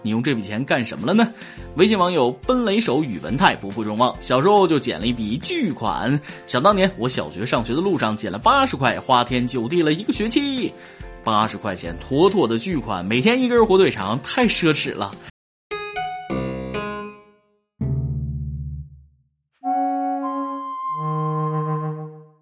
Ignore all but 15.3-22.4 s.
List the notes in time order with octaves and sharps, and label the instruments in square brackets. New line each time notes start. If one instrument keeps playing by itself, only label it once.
[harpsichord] G#4
F#5
C2
G#3
[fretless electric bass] D2 C3 A3
[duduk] C#4 [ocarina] F#5
[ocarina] C6
[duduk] D#3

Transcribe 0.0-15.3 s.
你用这笔钱干什么了呢？微信网友奔雷手宇文泰不负众望，小时候就捡了一笔巨款。想当年我小学上学的路上捡了八十块，花天酒地了一个学期。八十块钱，妥妥的巨款，每天一根火腿肠，太奢侈了。